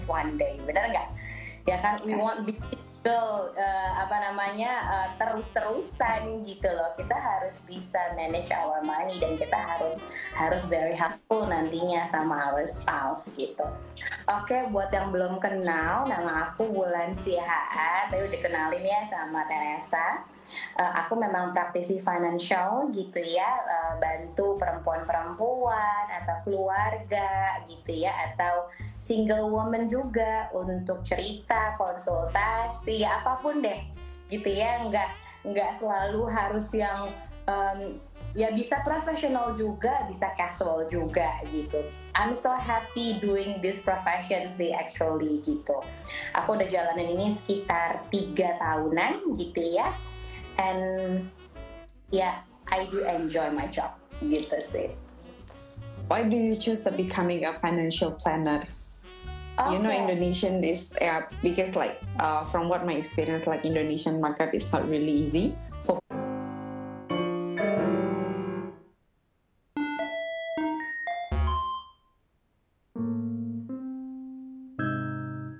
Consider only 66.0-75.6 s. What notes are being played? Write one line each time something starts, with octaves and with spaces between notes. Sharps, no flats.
G#1 C4
F3 D4 C#6 C#7 F#7
G3 A3 D#5 E5 A6 C#7
C#2 A2 E3 F#3 G3
D4
E5
D#4
A#6
F5
D2
C6
A2 A3 A#3
C4
G#2 C3 D#4 E6 G6 G#6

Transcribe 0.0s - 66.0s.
one day. Benar nggak? Ya kan, we yes. want be Betul, uh, apa namanya uh, terus-terusan gitu loh. Kita harus bisa manage our money dan kita harus harus very helpful nantinya sama our spouse gitu. Oke, okay, buat yang belum kenal, nama aku Bulan Sihaan. Tapi udah kenalin ya sama Teresa uh, aku memang praktisi financial gitu ya uh, bantu perempuan-perempuan atau keluarga gitu ya atau single woman juga untuk cerita konsultasi apa pun deh gitu ya. Nggak nggak selalu harus yang um, ya bisa profesional juga bisa casual juga gitu. I'm so happy doing this profession sih actually gitu. Aku udah jalanin ini sekitar tiga tahunan gitu ya and yeah I do enjoy my job. Gitu sih. Why do you choose becoming a financial planner? Okay. you know Indonesian is yeah because like uh, from what my experience like Indonesian market is not really easy for